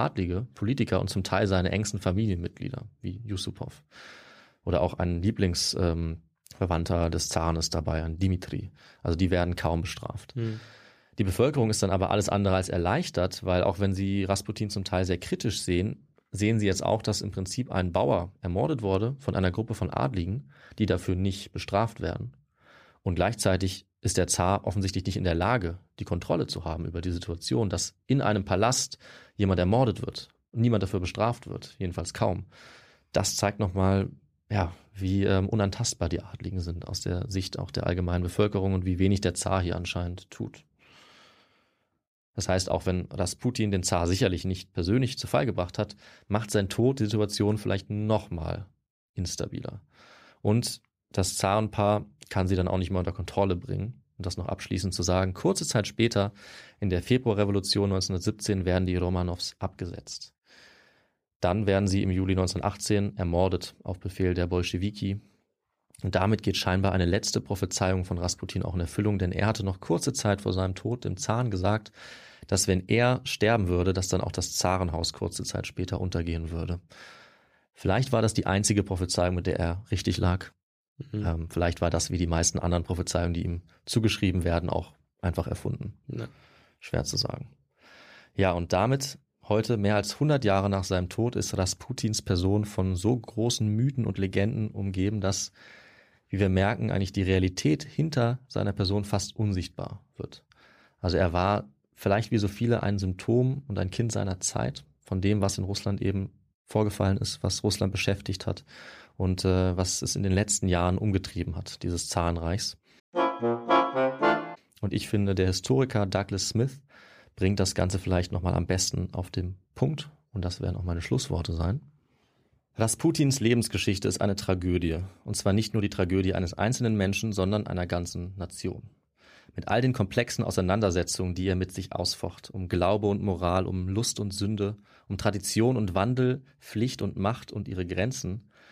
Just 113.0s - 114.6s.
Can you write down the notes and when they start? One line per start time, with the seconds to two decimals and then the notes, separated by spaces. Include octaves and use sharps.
113.15 F3 A#3 C#4 E4
113.42 A#2
113.68 F3 A#3 C#4 E4
113.95 C3
114.22 E3 A3 D4 F4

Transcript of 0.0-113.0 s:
Adlige, Politiker und zum Teil seine engsten Familienmitglieder, wie Yusupov. Oder auch ein Lieblingsverwandter ähm, des Zaren ist dabei, ein Dimitri. Also die werden kaum bestraft. Hm. Die Bevölkerung ist dann aber alles andere als erleichtert, weil auch wenn sie Rasputin zum Teil sehr kritisch sehen, sehen Sie jetzt auch, dass im Prinzip ein Bauer ermordet wurde von einer Gruppe von Adligen, die dafür nicht bestraft werden. Und gleichzeitig ist der Zar offensichtlich nicht in der Lage, die Kontrolle zu haben über die Situation, dass in einem Palast jemand ermordet wird und niemand dafür bestraft wird, jedenfalls kaum. Das zeigt nochmal, ja, wie ähm, unantastbar die Adligen sind aus der Sicht auch der allgemeinen Bevölkerung und wie wenig der Zar hier anscheinend tut. Das heißt, auch wenn Rasputin den Zar sicherlich nicht persönlich zu Fall gebracht hat, macht sein Tod die Situation vielleicht nochmal instabiler. Und das Zarenpaar kann sie dann auch nicht mehr unter Kontrolle bringen. Und das noch abschließend zu sagen, kurze Zeit später, in der Februarrevolution 1917, werden die Romanows abgesetzt. Dann werden sie im Juli 1918 ermordet auf Befehl der Bolschewiki. Und damit geht scheinbar eine letzte Prophezeiung von Rasputin auch in Erfüllung, denn er hatte noch kurze Zeit vor seinem Tod dem Zaren gesagt, dass wenn er sterben würde, dass dann auch das Zarenhaus kurze Zeit später untergehen würde. Vielleicht war das die einzige Prophezeiung, mit der er richtig lag. Mhm. Ähm, vielleicht war das wie die meisten anderen Prophezeiungen, die ihm zugeschrieben werden, auch einfach erfunden. Ja. Schwer zu sagen. Ja, und damit Heute, mehr als 100 Jahre nach seinem Tod, ist Rasputins Person von so großen Mythen und Legenden umgeben, dass, wie wir merken, eigentlich die Realität hinter seiner Person fast unsichtbar wird. Also er war vielleicht wie so viele ein Symptom und ein Kind seiner Zeit, von dem, was in Russland eben vorgefallen ist, was Russland beschäftigt hat und äh, was es in den letzten Jahren umgetrieben hat, dieses Zarenreichs.